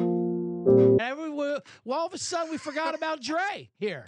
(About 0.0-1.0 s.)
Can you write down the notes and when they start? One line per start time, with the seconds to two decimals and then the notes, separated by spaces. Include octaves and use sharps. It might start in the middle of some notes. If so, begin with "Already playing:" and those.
Already playing: F3 A#3 F4
0.66 A#2 G3 C4 G4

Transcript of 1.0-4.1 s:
Every, well, all of a sudden we forgot about Dre here.